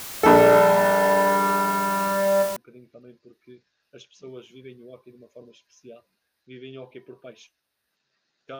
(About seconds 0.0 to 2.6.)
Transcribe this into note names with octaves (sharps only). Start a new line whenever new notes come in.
A#1 G3 A4